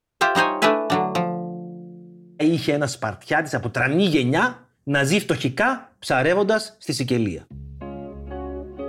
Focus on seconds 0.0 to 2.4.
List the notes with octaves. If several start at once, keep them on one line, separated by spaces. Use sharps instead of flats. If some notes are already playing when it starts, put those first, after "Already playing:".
F4 G4 C5 E5
G3 D#4 C5 C#5 G#5
A3 D4 E4 B4 E5 G#5
D3 F#3 D4
F3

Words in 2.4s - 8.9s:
είχε ένας Σπαρτιάτης από τρανή γενιά να ζει φτωχικά ψαρεύοντας στη Σικελία;